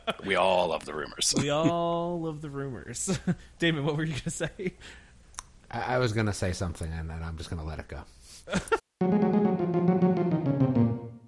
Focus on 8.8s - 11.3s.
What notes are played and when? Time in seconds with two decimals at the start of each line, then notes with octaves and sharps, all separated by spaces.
9.01 F#3
9.12 G#3
9.22 F#3
9.33 G#3
9.45 F#3
9.59 F3
9.74 F3
9.88 F#3
10.02 F#3
10.17 F3
10.31 D#3
10.46 C#3
10.60 C3
10.75 A#2